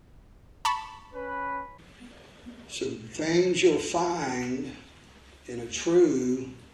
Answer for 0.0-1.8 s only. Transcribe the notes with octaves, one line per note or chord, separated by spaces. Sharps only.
A5 B5 C#6
C#4 B4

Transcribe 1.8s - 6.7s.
Some things you'll find in a true